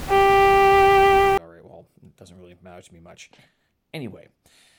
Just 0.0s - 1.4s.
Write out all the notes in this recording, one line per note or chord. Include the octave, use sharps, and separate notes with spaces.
G4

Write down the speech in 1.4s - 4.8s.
all right, well, it doesn't really matter to me much. Anyway,